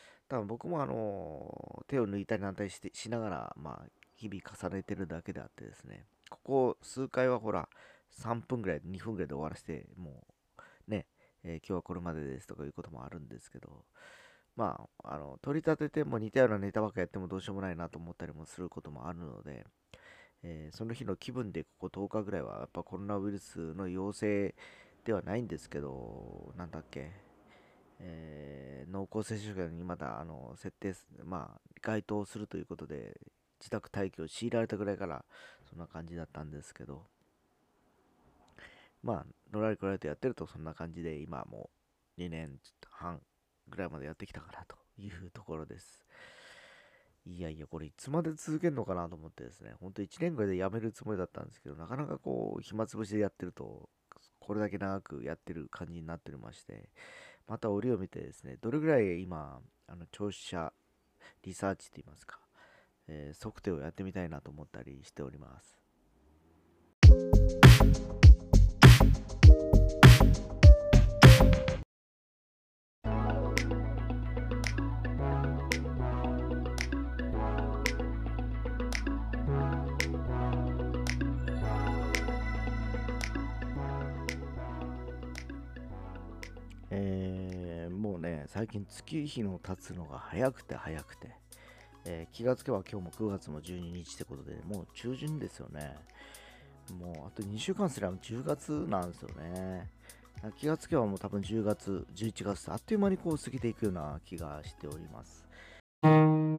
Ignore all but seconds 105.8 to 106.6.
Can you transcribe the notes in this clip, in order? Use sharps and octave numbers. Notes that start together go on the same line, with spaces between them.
D#3